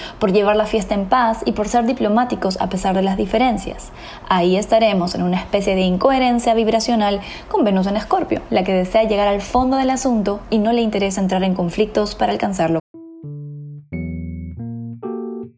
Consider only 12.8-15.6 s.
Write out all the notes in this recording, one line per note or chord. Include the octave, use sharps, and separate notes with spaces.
E4
D3
E2 F#3 C#7
A#2 A#3
A#3 F#4 G4 A4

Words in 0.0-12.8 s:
por llevar la fiesta en paz y por ser diplomáticos a pesar de las diferencias. Ahí estaremos en una especie de incoherencia vibracional con Venus en Escorpio, la que desea llegar al fondo del asunto y no le interesa entrar en conflictos para alcanzar lo